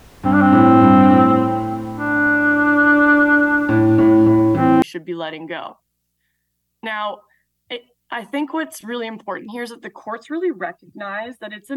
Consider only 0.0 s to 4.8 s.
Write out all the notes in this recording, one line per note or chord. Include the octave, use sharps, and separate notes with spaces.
G2 C4
D4
C4
A2
G2
A2
D4
A2
A2
A2
E3 C4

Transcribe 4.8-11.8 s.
should be letting go. Now, I think what's really important here is that the courts really recognize that it's a